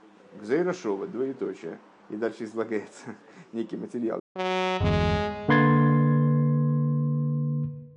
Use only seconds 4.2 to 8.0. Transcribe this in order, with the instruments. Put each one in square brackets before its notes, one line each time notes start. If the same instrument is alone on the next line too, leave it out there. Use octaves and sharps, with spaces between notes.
[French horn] F#3
[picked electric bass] G1 E2 [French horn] G#3
[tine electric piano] D3 A#3 B4 C6 G#6 A6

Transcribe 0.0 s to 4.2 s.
Гзейра Шова, двоеточие, и дальше излагается некий материал.